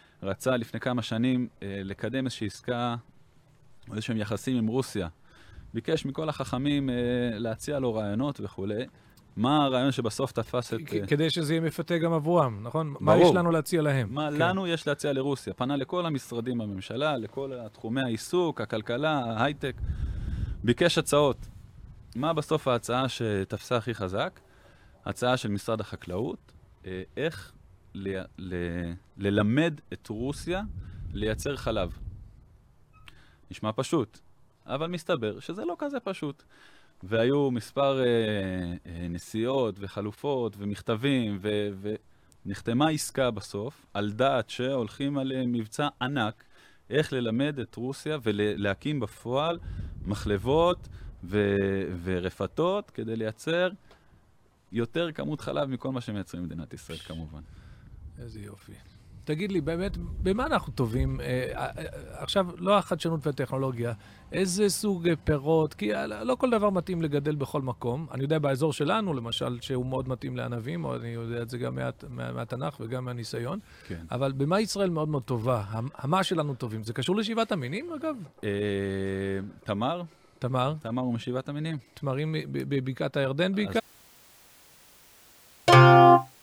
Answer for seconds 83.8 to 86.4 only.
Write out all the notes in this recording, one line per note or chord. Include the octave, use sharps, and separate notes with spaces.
C3 F4